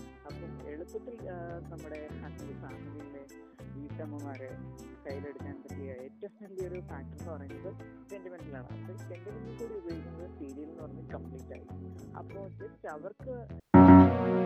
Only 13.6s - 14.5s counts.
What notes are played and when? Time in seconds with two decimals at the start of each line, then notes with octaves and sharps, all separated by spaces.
13.74 F#2 B2 F#3 A#3
13.88 F#2